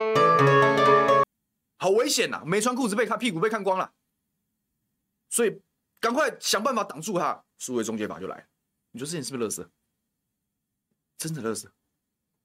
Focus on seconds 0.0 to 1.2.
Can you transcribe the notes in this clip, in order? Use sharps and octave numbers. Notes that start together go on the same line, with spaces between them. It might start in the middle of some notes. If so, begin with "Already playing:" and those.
Already playing: A3
E3 D5
C#3
C#5
A3
D5
C#3
C#5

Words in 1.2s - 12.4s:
好危险呐！没穿裤子被看屁股被看光了，所以赶快想办法挡住他。数位终结法就来了，你说这件事是不是乐色？真的乐色。